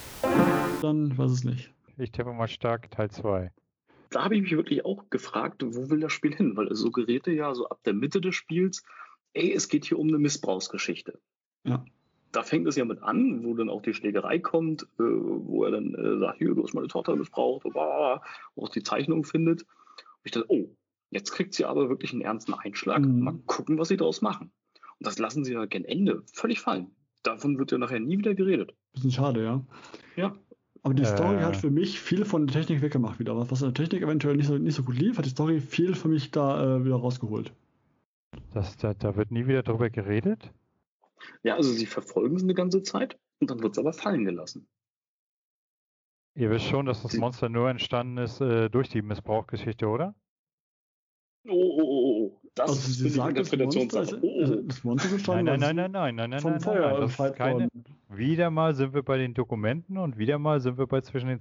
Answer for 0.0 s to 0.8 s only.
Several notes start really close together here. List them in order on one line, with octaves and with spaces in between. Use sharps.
C4 F4 C#4 D3 F3